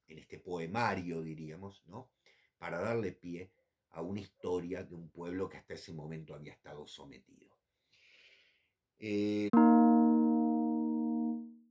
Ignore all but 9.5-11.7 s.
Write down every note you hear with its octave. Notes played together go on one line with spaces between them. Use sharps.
A#3 D#4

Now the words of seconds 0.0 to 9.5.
en este poemario, diríamos, ¿no? Para darle pie a una historia de un pueblo que hasta ese momento había estado sometido. Eh,